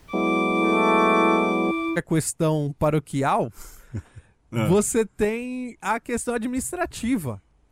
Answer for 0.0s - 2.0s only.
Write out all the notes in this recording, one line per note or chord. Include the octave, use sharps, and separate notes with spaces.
F#3 G#3 B3 E4 D6
A3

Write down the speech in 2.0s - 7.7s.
a questão paroquial, ah. você tem a questão administrativa,